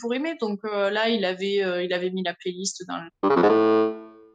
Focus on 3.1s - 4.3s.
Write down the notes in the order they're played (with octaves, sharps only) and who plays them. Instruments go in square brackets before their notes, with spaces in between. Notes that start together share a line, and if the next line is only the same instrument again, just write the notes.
[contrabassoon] G2
C#3
F2
G#2
A2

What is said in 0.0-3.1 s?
pour aimer, donc euh, là il avait, euh, il avait mis la playlist dans le